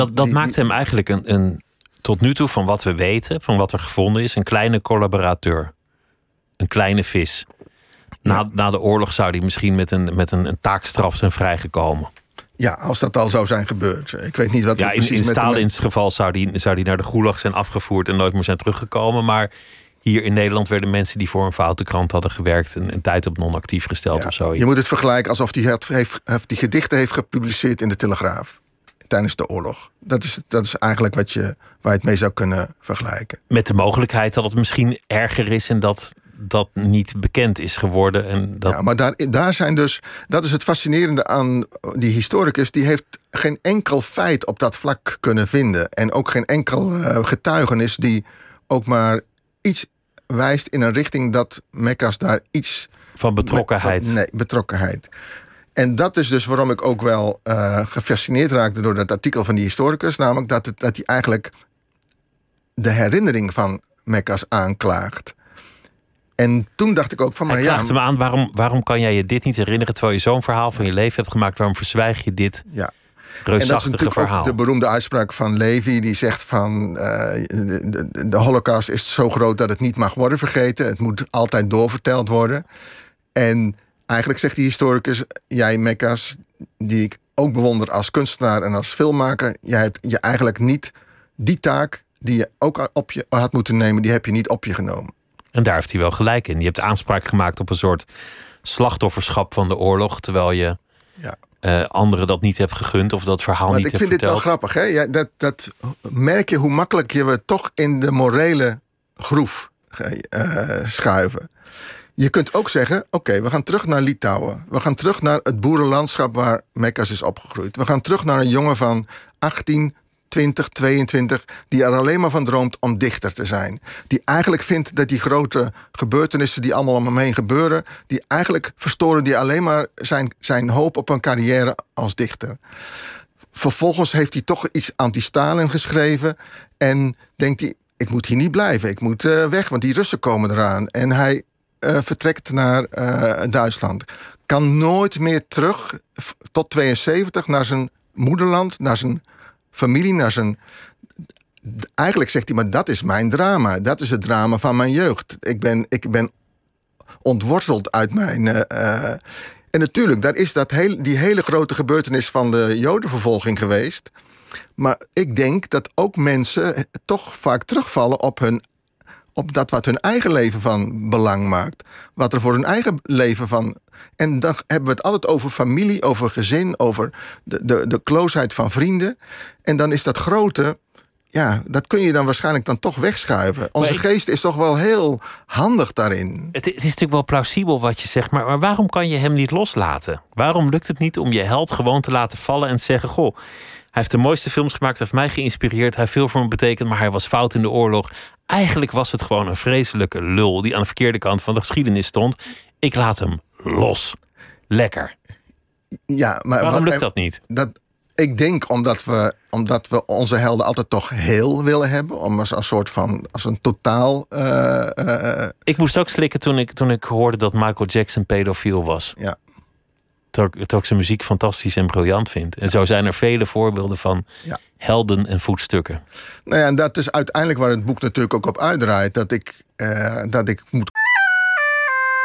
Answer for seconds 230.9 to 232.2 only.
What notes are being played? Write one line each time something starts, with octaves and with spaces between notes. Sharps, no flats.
A5
B5
G5
F#5
D5
C5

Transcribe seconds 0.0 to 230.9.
dat dat die, maakt hem eigenlijk een, een, tot nu toe van wat we weten, van wat er gevonden is, een kleine collaborateur. Een kleine vis. Na, ja. na de oorlog zou hij misschien met een, met een, een taakstraf zijn vrijgekomen. Ja, als dat al zou zijn gebeurd. Ik weet niet wat ja, er precies in, in Stalins geval zou die, zou die naar de gulag zijn afgevoerd en nooit meer zijn teruggekomen. Maar hier in Nederland werden mensen die voor een foute krant hadden gewerkt een, een tijd op non-actief gesteld ja, of zo. Je moet het vergelijken alsof hij heeft, heeft, die gedichten heeft gepubliceerd in de Telegraaf tijdens de oorlog. Dat is, dat is eigenlijk wat je, waar je het mee zou kunnen vergelijken. Met de mogelijkheid dat het misschien erger is en dat dat niet bekend is geworden. En dat... Ja, maar daar, daar zijn dus. Dat is het fascinerende aan die historicus. Die heeft geen enkel feit op dat vlak kunnen vinden. En ook geen enkel uh, getuigenis die ook maar iets wijst in een richting dat Mekkas daar iets. Van betrokkenheid. Van, nee, betrokkenheid. En dat is dus waarom ik ook wel uh, gefascineerd raakte door dat artikel van die historicus. Namelijk dat, het, dat hij eigenlijk de herinnering van Mekkas aanklaagt. En toen dacht ik ook van... Hij maar ja, hem aan, waarom, waarom kan jij je dit niet herinneren... terwijl je zo'n verhaal van je leven hebt gemaakt... waarom verzwijg je dit ja. En dat is natuurlijk verhaal? ook de beroemde uitspraak van Levi... die zegt van uh, de, de, de, holocaust is zo groot dat het niet mag worden vergeten. Het moet altijd doorverteld worden. En eigenlijk zegt die historicus... jij Mekkas, die ik ook bewonder als kunstenaar en als filmmaker... jij hebt je eigenlijk niet die taak die je ook op je had moeten nemen... die heb je niet op je genomen. En daar heeft hij wel gelijk in. Je hebt aanspraak gemaakt op een soort slachtofferschap van de oorlog, terwijl je ja. uh, anderen dat niet hebt gegund of dat verhaal niet ik hebt vind verteld. dit wel grappig. Hè? Ja, dat, dat merk je hoe makkelijk je we toch in de morele groef uh, schuiven. Je kunt ook zeggen: oké, okay, we gaan terug naar Litouwen. We gaan terug naar het boerenlandschap waar Mekkas is opgegroeid. We gaan terug naar een jongen van 18, 20, 22, die er alleen maar van droomt om dichter te zijn. Die eigenlijk vindt dat die grote gebeurtenissen die allemaal om hem heen gebeuren, die eigenlijk verstoren die alleen maar zijn, zijn hoop op een carrière als dichter. Vervolgens heeft hij toch iets anti-Stalin geschreven en denkt hij, ik moet hier niet blijven, ik moet uh, weg, want die Russen komen eraan. En hij uh, vertrekt naar uh, Duitsland. Kan nooit meer terug tot 72 naar zijn moederland, naar zijn familie, naar zijn. Eigenlijk zegt hij, maar dat is mijn drama. Dat is het drama van mijn jeugd. Ik ben, ik ben ontworteld uit mijn. Uh, uh, en natuurlijk, daar is dat heel, die hele grote gebeurtenis van de Jodenvervolging geweest. Maar ik denk dat ook mensen toch vaak terugvallen op hun. Op dat wat hun eigen leven van belang maakt. Wat er voor hun eigen leven van. En dan hebben we het altijd over familie, over gezin, over de, de, de closeheid van vrienden. En dan is dat grote. Ja, dat kun je dan waarschijnlijk dan toch wegschuiven. Onze ik, geest is toch wel heel handig daarin. Het, het, is natuurlijk wel plausibel wat je zegt, maar, maar waarom kan je hem niet loslaten? Waarom lukt het niet om je held gewoon te laten vallen en te zeggen: Goh, heeft de mooiste films gemaakt, hij heeft mij geïnspireerd, hij heeft veel voor me betekend, maar hij was fout in de oorlog. Eigenlijk was het gewoon een vreselijke lul die aan de verkeerde kant van de geschiedenis stond. Ik laat hem los. Lekker. Ja, maar waarom lukt dat niet? Dat, ik denk omdat we, omdat we onze helden altijd toch heel willen hebben. Om als een soort van als een totaal. Uh, uh, ik moest ook slikken toen ik, toen ik hoorde dat Michael Jackson pedofiel was. Ja. Terwijl, ik zijn muziek fantastisch en briljant vind. En ja. zo zijn er vele voorbeelden van ja. helden en voetstukken. Nou ja, en dat is uiteindelijk waar het boek natuurlijk ook op uitdraait. Dat ik, uh, dat ik moet